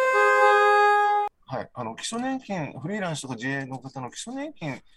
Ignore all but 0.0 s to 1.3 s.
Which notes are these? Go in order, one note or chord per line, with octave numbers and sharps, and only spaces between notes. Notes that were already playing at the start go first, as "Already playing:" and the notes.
Already playing: C5
G#4
G#4